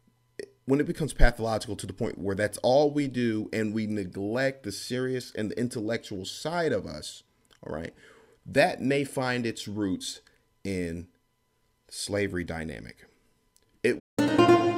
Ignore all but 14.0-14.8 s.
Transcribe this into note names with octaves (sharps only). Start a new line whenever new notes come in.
D4
D#4
F4
F4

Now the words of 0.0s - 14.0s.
when it becomes pathological to the point where that's all we do and we neglect the serious and the intellectual side of us, all right, that may find its roots in slavery dynamic. It